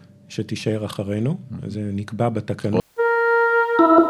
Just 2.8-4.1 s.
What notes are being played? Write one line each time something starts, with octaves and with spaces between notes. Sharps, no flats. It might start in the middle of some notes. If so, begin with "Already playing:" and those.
A#4
E4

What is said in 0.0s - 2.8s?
שתישאר אחרינו, זה נקבע בתקנון.